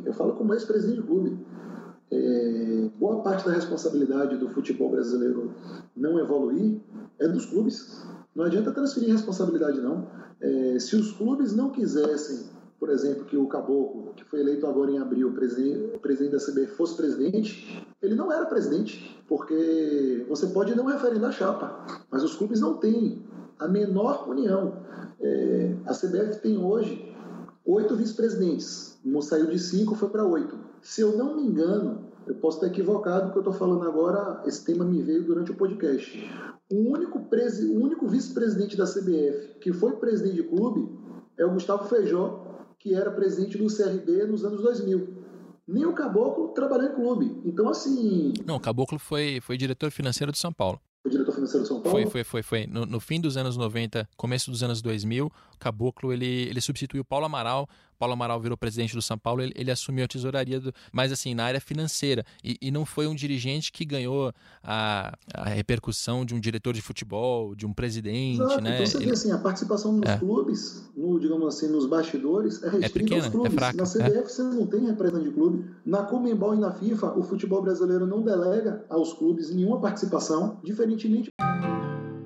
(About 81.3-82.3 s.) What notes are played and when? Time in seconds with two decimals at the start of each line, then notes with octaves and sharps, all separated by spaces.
81.39 C#3 F3 G3 G5 D#6 G6
81.62 A2 C4 C#6
81.81 D3 G6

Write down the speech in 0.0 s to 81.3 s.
Eu falo como ex-presidente de clube. É, boa parte da responsabilidade do futebol brasileiro não evoluir é dos clubes. Não adianta transferir responsabilidade, não. É, se os clubes não quisessem por exemplo, que o Caboclo, que foi eleito agora em abril, o presidente, presidente da CBF, fosse presidente, ele não era presidente, porque você pode não referendar a chapa, mas os clubes não têm a menor união. É, a CBF tem hoje oito vice-presidentes, saiu de cinco, foi para oito. Se eu não me engano, eu posso estar equivocado, porque eu estou falando agora, esse tema me veio durante o podcast. O único, o único vice-presidente da CBF que foi presidente de clube é o Gustavo Feijó, que era presidente do CRB nos anos 2000. Nem o Caboclo trabalhou em clube. Então, assim. Não, o Caboclo foi, foi diretor financeiro de São Paulo. Foi diretor financeiro de São Paulo? Foi, foi, foi. foi. No, no, fim dos anos 90, começo dos anos 2000, o Caboclo ele, ele substituiu Paulo Amaral Paulo Amaral virou presidente do São Paulo, ele, ele assumiu a tesouraria, do, mas assim, na área financeira. E, e não foi um dirigente que ganhou a, a, repercussão de um diretor de futebol, de um presidente, Exato. né? Então você ele... vê assim, a participação nos é. clubes, no, digamos assim, nos bastidores, é, é restrita é pequena, aos clubes. É fraca, na CBF é. você não tem representante de clube. Na Comembol e na FIFA, o futebol brasileiro não delega aos clubes nenhuma participação, diferentemente,